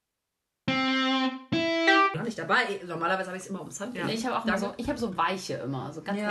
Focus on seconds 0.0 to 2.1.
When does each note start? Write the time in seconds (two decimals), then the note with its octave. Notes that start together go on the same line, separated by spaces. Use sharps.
0.68 C4
1.53 E4
1.87 G4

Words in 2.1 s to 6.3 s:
gar nicht dabei. Normalerweise habe ich es immer ums Handgelenk. Nee, ich habe auch mal so, ich habe so weiche immer, so ganz Ja.